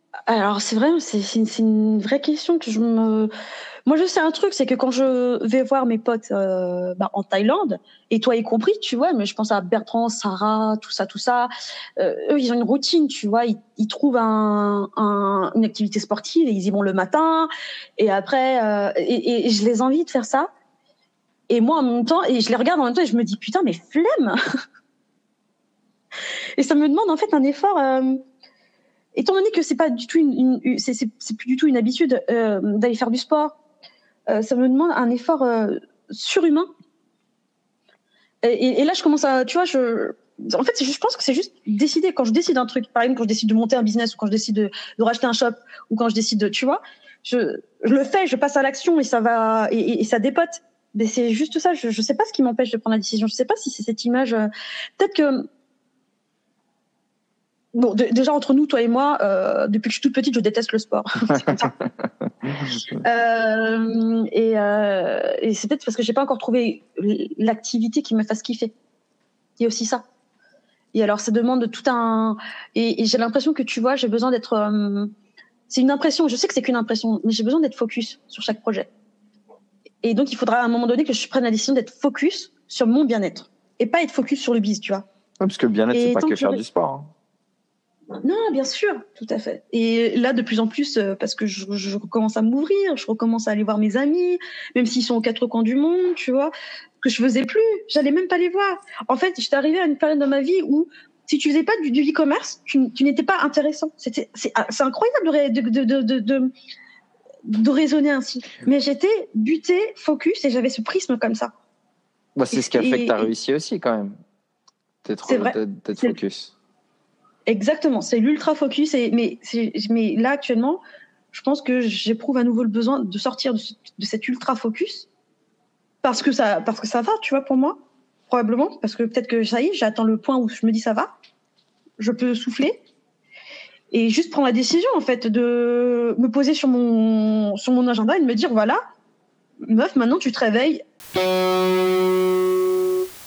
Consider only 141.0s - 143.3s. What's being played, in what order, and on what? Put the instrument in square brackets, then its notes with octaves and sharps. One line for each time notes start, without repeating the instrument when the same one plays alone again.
[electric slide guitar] F#4 C#5